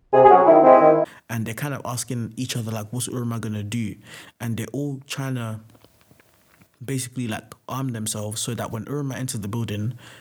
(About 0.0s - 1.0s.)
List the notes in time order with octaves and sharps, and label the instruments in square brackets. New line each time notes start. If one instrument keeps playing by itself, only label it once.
[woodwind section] C3 G#4
G#4
F#3 C#4 F#4
D#3 E4
G#3 C4 E4
D#3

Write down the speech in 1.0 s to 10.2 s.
and they're kind of asking each other like what's Uruma gonna do? And they're all trying to basically like arm themselves so that when Uruma enters the building